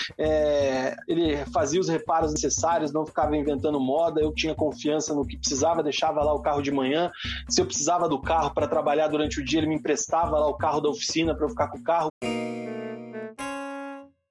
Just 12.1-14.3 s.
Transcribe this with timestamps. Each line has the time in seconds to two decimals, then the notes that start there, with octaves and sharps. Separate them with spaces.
12.22 B2 A#3 D#4
12.65 A3
13.13 A3
13.39 C#4 C5 C#5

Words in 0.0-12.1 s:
É... Ele fazia os reparos necessários, não ficava inventando moda. Eu tinha confiança no que precisava, deixava lá o carro de manhã. Se eu precisava do carro para trabalhar durante o dia, ele me emprestava lá o carro da oficina para eu ficar com o carro.